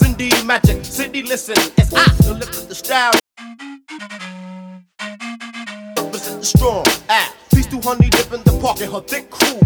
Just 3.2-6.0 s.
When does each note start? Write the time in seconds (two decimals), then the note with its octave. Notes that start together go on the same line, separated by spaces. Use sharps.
3.38 A#3
3.59 C#4
3.89 D#4
3.99 G#3
4.09 G#3
4.19 F#3
5.00 G#3
5.20 A#3
5.40 A#3
5.53 A#3
5.67 G#3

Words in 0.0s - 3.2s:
in style,